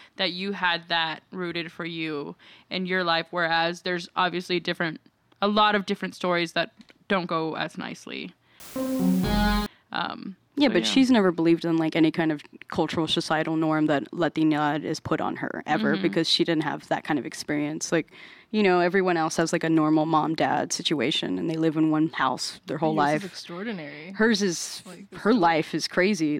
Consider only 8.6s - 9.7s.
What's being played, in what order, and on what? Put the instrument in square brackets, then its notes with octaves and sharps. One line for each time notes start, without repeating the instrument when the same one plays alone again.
[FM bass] C4
F#3
[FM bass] F1 [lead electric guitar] G#3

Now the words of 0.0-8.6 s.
that you had that rooted for you in your life. Whereas there's obviously different, a lot of different stories that don't go as nicely.